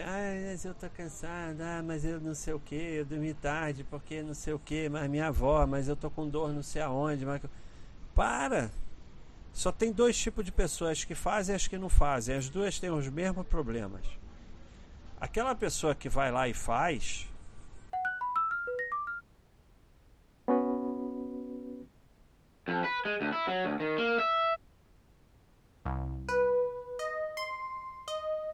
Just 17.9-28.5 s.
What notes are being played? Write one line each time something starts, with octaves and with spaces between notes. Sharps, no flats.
F#5
F#6
B5
E6
F6
B4
A#6
D6
F6
B3 C#4 F#4 B4
F2
B4
G#3
D2
E4
F#3
D2
D#3
A#3
E5
C2
B4
D#5
C6
D#5